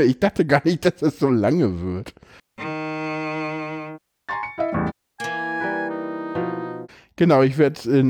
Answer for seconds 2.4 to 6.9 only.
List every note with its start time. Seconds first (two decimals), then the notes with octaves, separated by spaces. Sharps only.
2.58 D#3
4.29 G#5 A#5 C6 C#6 A6
4.43 C#7
4.58 E4 D#5 E5
4.72 A1 E2 G3
5.20 E3 A#3 G#5
5.60 G3 A#4 B4
5.90 D#4
6.35 B2 F3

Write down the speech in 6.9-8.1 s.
Genau, ich werde in.